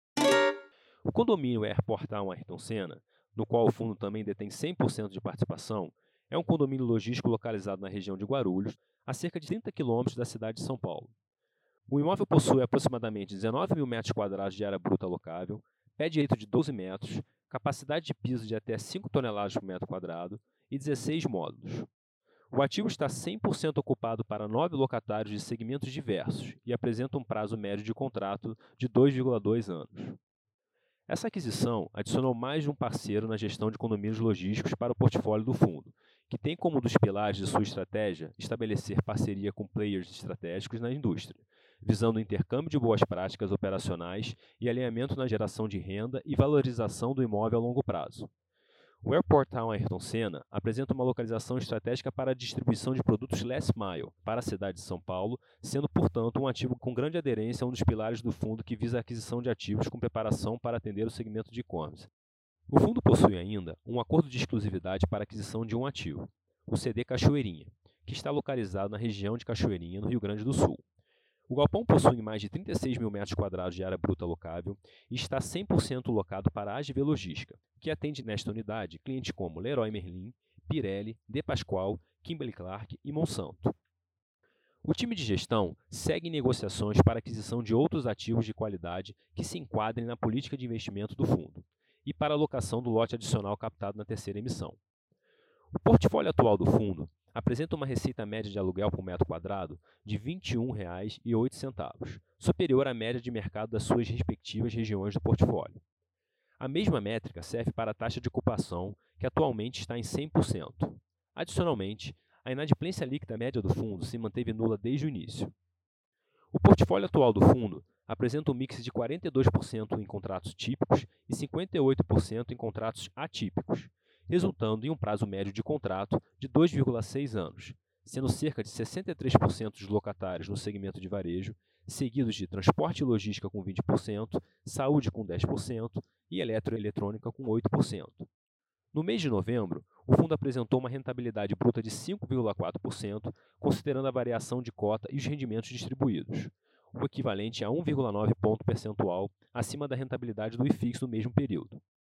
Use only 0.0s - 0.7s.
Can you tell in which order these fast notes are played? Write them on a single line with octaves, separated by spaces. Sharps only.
D4 E4 C#5 G4 A#4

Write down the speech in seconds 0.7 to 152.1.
O condomínio Airport Town Ayrton Senna, no qual o fundo também detém 100% de participação, é um condomínio logístico localizado na região de Guarulhos, a cerca de 30 quilômetros da cidade de São Paulo. O imóvel possui aproximadamente 19 mil metros quadrados de área bruta locável, pé direito de 12 metros, capacidade de piso de até 5 toneladas por metro quadrado e 16 módulos. O ativo está 100% ocupado para nove locatários de segmentos diversos e apresenta um prazo médio de contrato de 2,2 anos. Essa aquisição adicionou mais de um parceiro na gestão de condomínios logísticos para o portfólio do fundo, que tem como um dos pilares de sua estratégia estabelecer parceria com players estratégicos na indústria, visando o intercâmbio de boas práticas operacionais e alinhamento na geração de renda e valorização do imóvel a longo prazo. O Airport Town Ayrton Senna apresenta uma localização estratégica para a distribuição de produtos last mile para a cidade de São Paulo, sendo, portanto, um ativo com grande aderência a um dos pilares do fundo que visa a aquisição de ativos com preparação para atender o segmento de e-commerce. O fundo possui ainda um acordo de exclusividade para a aquisição de um ativo, o CD Cachoeirinha, que está localizado na região de Cachoeirinha, no Rio Grande do Sul. O galpão possui mais de 36 mil metros quadrados de área bruta locável e está 100% locado para a AGV Logística, que atende nesta unidade clientes como Leroy Merlin, Pirelli, De Pascoal, Kimberly Clark e Monsanto. O time de gestão segue negociações para aquisição de outros ativos de qualidade que se enquadrem na política de investimento do fundo e para alocação do lote adicional captado na terceira emissão. O portfólio atual do fundo apresenta uma receita média de aluguel por metro quadrado de R$ 21,08, superior à média de mercado das suas respectivas regiões do portfólio. A mesma métrica serve para a taxa de ocupação, que atualmente está em 100%. Adicionalmente, a inadimplência líquida média do fundo se manteve nula desde o início. O portfólio atual do fundo apresenta um mix de 42% em contratos típicos e 58% em contratos atípicos, resultando em um prazo médio de contrato de 2,6 anos, sendo cerca de 63% dos locatários no segmento de varejo, seguidos de transporte e logística com 20%, saúde com 10% e eletroeletrônica com 8%. No mês de novembro, o fundo apresentou uma rentabilidade bruta de 5,4%, considerando a variação de cota e os rendimentos distribuídos, o equivalente a 1,9 ponto percentual acima da rentabilidade do IFIX no mesmo período.